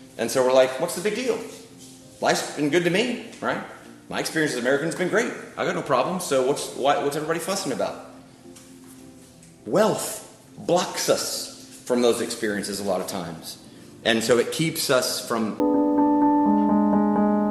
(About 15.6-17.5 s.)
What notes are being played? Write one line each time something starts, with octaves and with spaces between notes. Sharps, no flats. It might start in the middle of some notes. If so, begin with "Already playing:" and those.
Already playing: B3 D4 G#4
D4
D4
D4
G#3
G#3
G#3
G#3